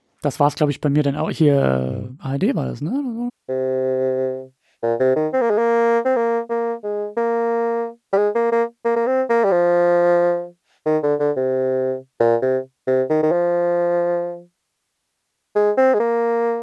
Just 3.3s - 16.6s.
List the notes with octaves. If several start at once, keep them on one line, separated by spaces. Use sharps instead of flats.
C3
A#2
C3
D#3
C4
A#3
G#3
A#3
C4
A#3
A#3
G#3
A#3
G3
G#3
A#3
A#3
A#3
A#3
C4
A#3
G3
F3
D#3
D3
D3
C3
A#2
C3
C3
D#3
D#3
F3
G#3
C4
G#3
A#3